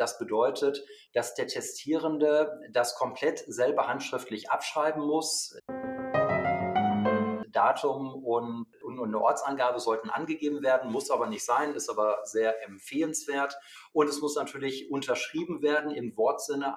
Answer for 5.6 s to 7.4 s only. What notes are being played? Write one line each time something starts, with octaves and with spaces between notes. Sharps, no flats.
C4
C4
C4
C#3 D#5
F#2 E5
F#2 F5
F#2
G#2 F#5
G#2
A3 C5